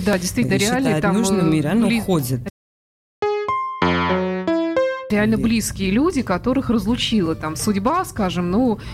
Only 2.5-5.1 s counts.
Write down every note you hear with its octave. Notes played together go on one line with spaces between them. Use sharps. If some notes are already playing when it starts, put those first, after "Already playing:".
G#4
C6
F2
F#3
E4
C5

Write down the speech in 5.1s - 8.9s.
Реально близкие люди, которых разлучила там судьба, скажем, ну